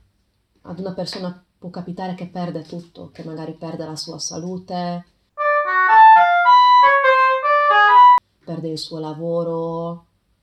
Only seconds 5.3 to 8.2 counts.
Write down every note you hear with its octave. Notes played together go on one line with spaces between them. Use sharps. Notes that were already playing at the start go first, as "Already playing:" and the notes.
D5
F#4
A5
F5
B5
C#5
C5
D5
G#4
B5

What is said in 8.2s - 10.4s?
perde il suo lavoro,